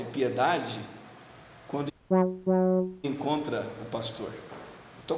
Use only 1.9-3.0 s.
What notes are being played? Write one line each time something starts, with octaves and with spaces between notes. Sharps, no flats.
F#3
F#3